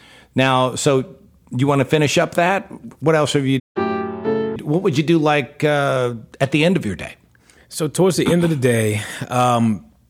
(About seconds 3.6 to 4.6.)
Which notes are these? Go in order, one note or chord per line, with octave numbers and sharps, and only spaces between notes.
F#2 A2 G4
A2 C#3 A4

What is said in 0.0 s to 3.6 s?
now, so you want to finish up that? What else have you?